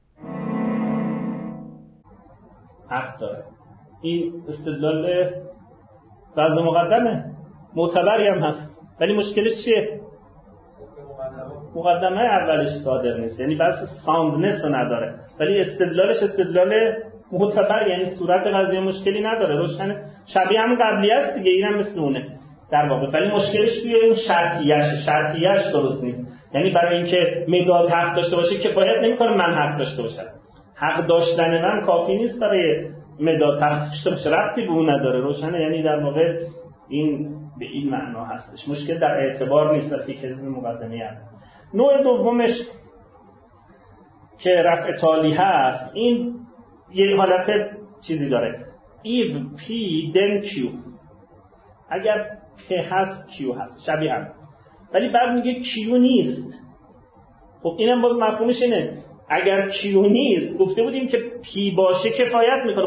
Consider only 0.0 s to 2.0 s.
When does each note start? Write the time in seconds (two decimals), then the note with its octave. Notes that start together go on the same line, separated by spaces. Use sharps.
0.20 D#3 F#3 A3 B3 C4